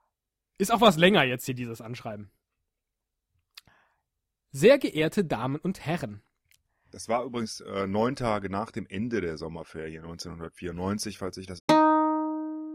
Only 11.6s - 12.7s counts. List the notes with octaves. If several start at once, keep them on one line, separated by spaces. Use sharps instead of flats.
D#4